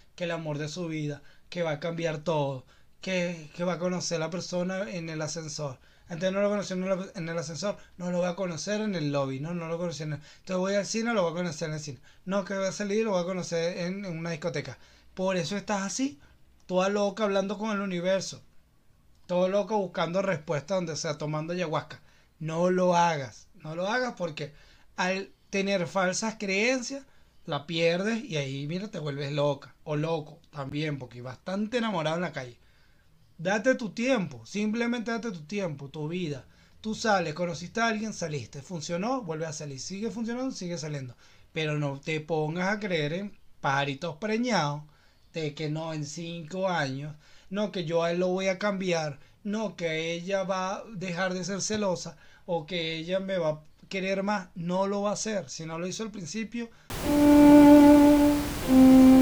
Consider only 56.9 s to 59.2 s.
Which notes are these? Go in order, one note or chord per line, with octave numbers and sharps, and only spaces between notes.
D4
C4